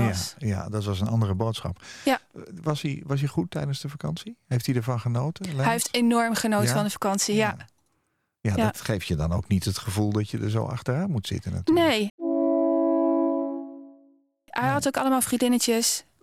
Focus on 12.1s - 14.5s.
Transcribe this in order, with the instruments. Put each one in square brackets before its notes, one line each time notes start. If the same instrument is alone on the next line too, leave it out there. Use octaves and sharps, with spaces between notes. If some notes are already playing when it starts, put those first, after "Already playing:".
[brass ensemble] C#4 E4